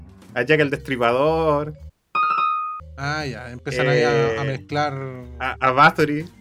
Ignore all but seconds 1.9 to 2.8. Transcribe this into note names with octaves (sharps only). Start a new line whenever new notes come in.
D#6
F6
E6
D#6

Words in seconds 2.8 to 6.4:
Ah, ya. Empiezan ahí a, a Eh, mezclar. a, a Bathory.